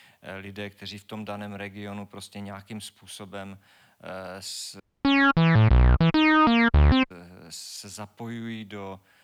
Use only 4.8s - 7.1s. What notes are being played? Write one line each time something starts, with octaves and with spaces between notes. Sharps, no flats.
C#4
E3
A2
B1
E3
D#4
A#3
D2
C4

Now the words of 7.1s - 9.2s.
se zapojují do